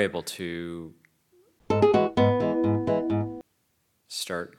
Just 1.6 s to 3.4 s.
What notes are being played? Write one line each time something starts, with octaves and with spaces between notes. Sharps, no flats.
G#2 A4
G#4
E3 G#3 F#4
G#2 B3
E3 G#3
G#2
E3 G#3
G#2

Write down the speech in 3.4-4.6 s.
start